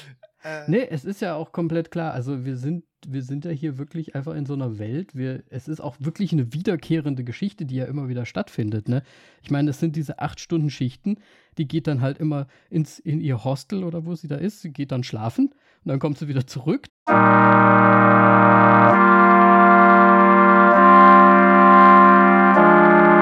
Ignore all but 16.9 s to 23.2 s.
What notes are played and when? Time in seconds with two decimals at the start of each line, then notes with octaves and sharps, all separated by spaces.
17.07 A#2 G3 A#3 D#4
18.90 G3 A#3 F4
20.72 G3 C4 F4
22.55 F3 G#3 D4 F4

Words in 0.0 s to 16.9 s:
Äh, Nee, es ist ja auch komplett klar. Also wir sind, wir sind ja hier wirklich einfach in so einer Welt. Wir, es ist auch wirklich eine wiederkehrende Geschichte, die ja immer wieder stattfindet. Ne? Ich meine, es sind diese acht Stunden Schichten. Die geht dann halt immer ins, in ihr Hostel oder wo sie da ist. Sie geht dann schlafen und dann kommt sie wieder zurück.